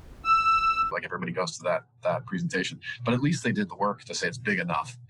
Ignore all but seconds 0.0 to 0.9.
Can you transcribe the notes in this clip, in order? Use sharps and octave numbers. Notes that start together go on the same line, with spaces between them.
E6